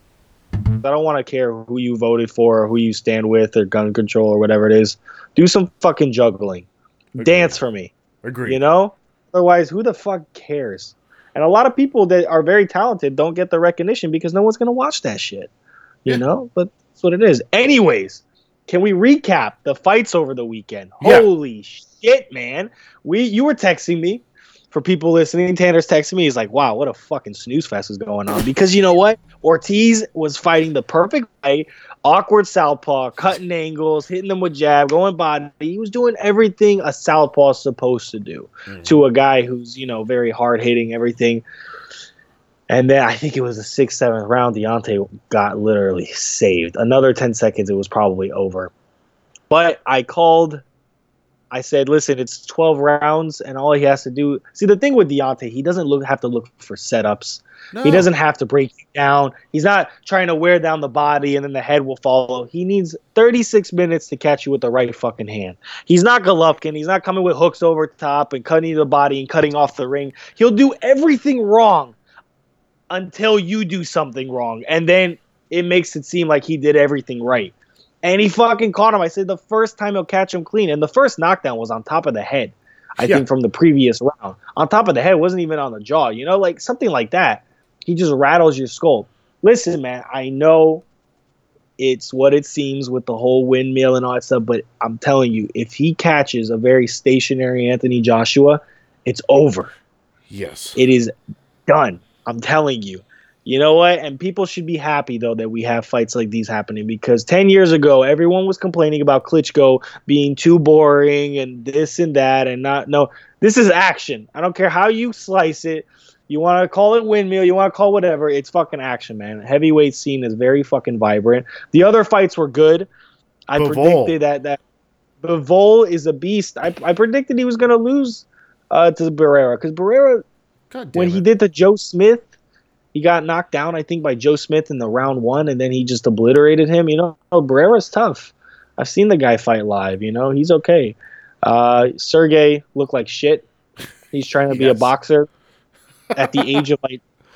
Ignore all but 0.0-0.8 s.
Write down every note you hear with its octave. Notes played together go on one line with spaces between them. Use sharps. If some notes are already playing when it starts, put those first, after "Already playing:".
G#2
A2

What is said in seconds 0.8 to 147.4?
I don't want to care who you voted for or who you stand with or gun control or whatever it is. Do some fucking juggling. Agreed. Dance for me. Agree. You know? Otherwise, who the fuck cares? And a lot of people that are very talented don't get the recognition because no one's going to watch that shit. You Yeah. know? But that's what it is. Anyways, can we recap the fights over the weekend? Yeah. Holy shit, man. We you were texting me. For people listening, Tanner's texting me. He's like, "Wow, what a fucking snooze fest is going on." Because you know what, Ortiz was fighting the perfect way, awkward southpaw, cutting angles, hitting them with jab, going body. He was doing everything a southpaw is supposed to do Mhm. to a guy who's you know very hard hitting everything. And then I think it was the sixth, seventh round. Deontay got literally saved. Another ten seconds, it was probably over. But I called. I said, "Listen, it's twelve rounds, and all he has to do." See, the thing with Deontay, he doesn't look have to look for setups. No. He doesn't have to break down. He's not trying to wear down the body and then the head will follow. He needs 36 minutes to catch you with the right fucking hand. He's not Golovkin. He's not coming with hooks over top and cutting the body and cutting off the ring. He'll do everything wrong until you do something wrong. And then it makes it seem like he did everything right. And he fucking caught him. I said the first time he'll catch him clean. And the first knockdown was on top of the head. I Yeah. think from the previous round. On top of the head, wasn't even on the jaw. You know, like something like that. He just rattles your skull. Listen, man, I know it's what it seems with the whole windmill and all that stuff, but I'm telling you, if he catches a very stationary Anthony Joshua, it's over. Yes. It is done. I'm telling you. You know what? And people should be happy though that we have fights like these happening because 10 years ago everyone was complaining about Klitschko being too boring and this and that and not no. This is action. I don't care how you slice it. You want to call it windmill, you want to call whatever, it's fucking action, man. Heavyweight scene is very fucking vibrant. The other fights were good. I Bivol. predicted that that Bivol is a beast. I, I predicted he was going to lose uh, to Barrera because Barrera when it. he did the Joe Smith, he got knocked down, I think, by Joe Smith in the round one, and then he just obliterated him. You know, Barrera's tough. I've seen the guy fight live. You know, he's okay. Uh, Sergey looked like shit. He's trying to be Yes. a boxer at the age of like